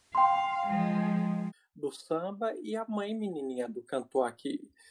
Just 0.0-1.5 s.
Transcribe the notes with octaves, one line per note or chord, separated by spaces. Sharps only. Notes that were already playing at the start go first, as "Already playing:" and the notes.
F5 G5 C6
F3 G#3